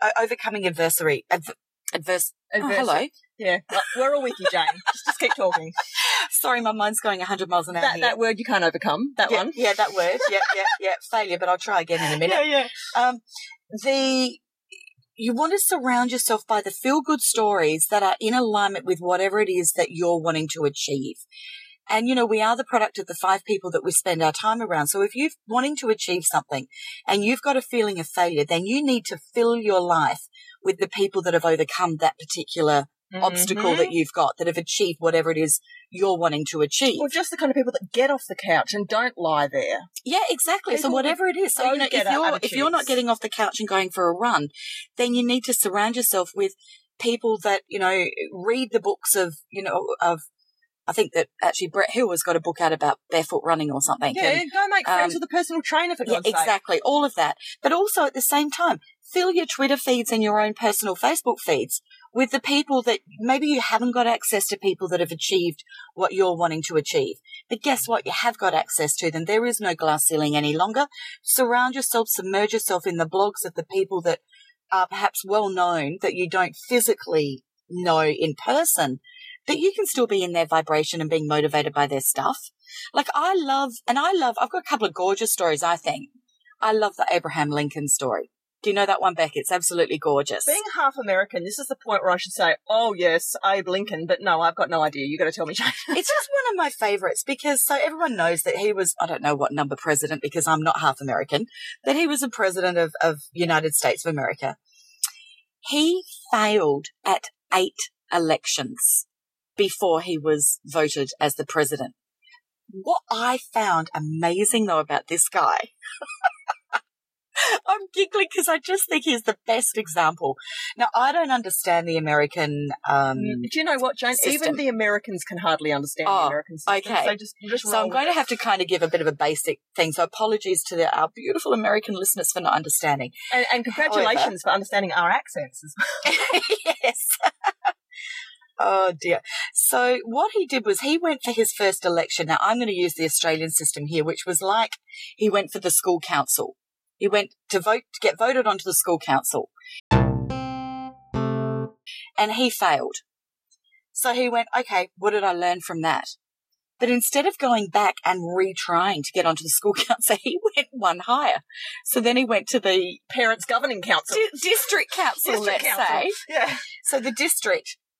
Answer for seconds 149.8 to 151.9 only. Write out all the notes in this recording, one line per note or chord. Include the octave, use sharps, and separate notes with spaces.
C2 A#2 A5
C4
C3 A3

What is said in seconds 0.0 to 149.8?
overcoming adversary, adver- adverse. Oh, hello. Yeah, we're all with you, Jane. just, just keep talking. Sorry, my mind's going 100 miles an hour. That, that word you can't overcome. That yeah, one. Yeah, that word. Yeah, yeah, yeah. Failure, but I'll try again in a minute. yeah. Um, the you want to surround yourself by the feel good stories that are in alignment with whatever it is that you're wanting to achieve. And you know, we are the product of the five people that we spend our time around. So if you're wanting to achieve something and you've got a feeling of failure, then you need to fill your life with the people that have overcome that particular obstacle Mhm. that you've got, that have achieved whatever it is you're wanting to achieve. Or just the kind of people that get off the couch and don't lie there. Yeah, exactly. So whatever it is, so you know, if you're other if you're not getting off the couch and going for a run, then you need to surround yourself with people that you know read the books of you know of. I think that actually Brett Hill has got a book out about barefoot running or something. Yeah, and- go make friends um, with a personal trainer for yeah, God's sake. exactly. All of that, but also at the same time, fill your Twitter feeds and your own personal Facebook feeds with the people that maybe you haven't got access to people that have achieved what you're wanting to achieve. But guess what? You have got access to them. There is no glass ceiling any longer. Surround yourself, submerge yourself in the blogs of the people that are perhaps well known that you don't physically know in person, but you can still be in their vibration and being motivated by their stuff. Like I love, and I love, I've got a couple of gorgeous stories, I think. I love the Abraham Lincoln story. Do you know that one, Beck? It's absolutely gorgeous. Being half American, this is the point where I should say, oh yes, Abe Lincoln, but no, I've got no idea. You've got to tell me, Jane. it's just one of my favorites because so everyone knows that he was, I don't know what number president because I'm not half American, that he was a president of, of United States of America. He failed at eight elections before he was voted as the president. What I found amazing though about this guy I'm giggling because I just think he's the best example. Now, I don't understand the American. Um, Do you know what, Jane? system. Even the Americans can hardly understand Oh, the American system. okay. So just, just so I'm going to have to kind of give a bit of a basic thing. So apologies to the, our beautiful American listeners for not understanding. and, and congratulations for understanding our accents. as well. yes. oh dear. So what he did was he went for his first election. Now I'm going to use the Australian system here, which was like he went for the school council. He went to vote to get voted onto the school council,